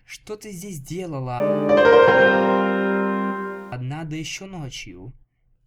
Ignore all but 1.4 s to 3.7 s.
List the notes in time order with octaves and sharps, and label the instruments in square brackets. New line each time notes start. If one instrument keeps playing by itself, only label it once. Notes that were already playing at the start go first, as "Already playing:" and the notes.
Already playing: [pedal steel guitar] D3 G#3 D#4 G4 [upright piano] D5
[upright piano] D5
C5
A#4
C5
[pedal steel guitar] G3 C4 F4 A#4 [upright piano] C5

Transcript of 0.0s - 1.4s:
что ты здесь делала